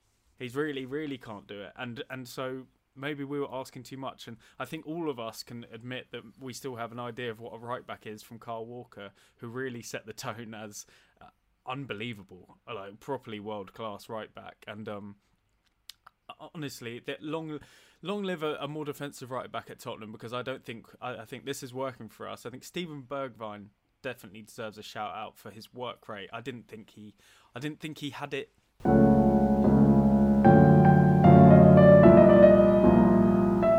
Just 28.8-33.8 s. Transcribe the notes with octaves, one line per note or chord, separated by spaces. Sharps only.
C#2 C#3 F3 A3 C#4 F#5
C#2 C#3 F3 A3 C#4
F#2 D3 F3 A3 C#4 G5
G5
F#2 D3 F3 A3 C#4 F5
D#5
D5
C2 A#2 F3 A#3 E5
D#5
D5
D#5
C2 A#2 F3 A#3
E5